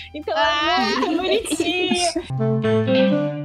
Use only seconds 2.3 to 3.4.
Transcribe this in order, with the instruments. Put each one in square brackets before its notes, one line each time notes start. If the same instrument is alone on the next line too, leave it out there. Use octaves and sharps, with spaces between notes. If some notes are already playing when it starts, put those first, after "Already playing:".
Already playing: [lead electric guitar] C3
[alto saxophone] A3
[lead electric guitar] A2 [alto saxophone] A3
[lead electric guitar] A2
[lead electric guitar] G3 [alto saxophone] C4
[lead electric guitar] A3
G3
[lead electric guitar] D3 [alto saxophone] D4